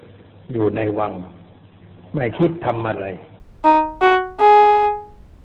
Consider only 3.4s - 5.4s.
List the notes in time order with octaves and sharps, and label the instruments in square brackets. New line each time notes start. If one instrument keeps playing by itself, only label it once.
[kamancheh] D#4
F#4
G#4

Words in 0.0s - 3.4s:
อยู่ในวังไม่คิดทำอะไร